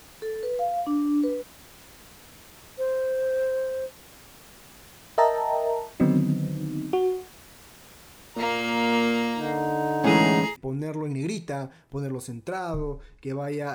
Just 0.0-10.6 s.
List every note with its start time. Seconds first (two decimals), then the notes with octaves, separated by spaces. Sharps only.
0.22 A4
0.43 B4
0.59 F5
0.87 D4
1.24 B4
2.78 C5
5.18 A#4 D#5 E5 G5 A5 A#5
6.00 D3 D#3 F#3 B3 C4 D#4
6.93 F#4
8.37 A#2 A#3 A#5
9.36 D3 D#4
10.04 A2 E3 G#3 C#4 G#4 A#5